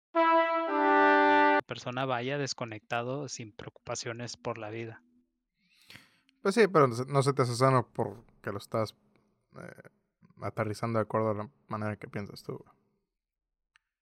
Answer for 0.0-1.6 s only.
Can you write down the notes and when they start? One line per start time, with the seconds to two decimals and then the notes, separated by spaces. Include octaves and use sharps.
0.16 E4
0.69 D4 G4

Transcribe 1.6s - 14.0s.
persona vaya desconectado sin preocupaciones por la vida. pues sí, pero no se te hace sano porque lo estás eh, aterrizando de acuerdo a la manera que piensas tú.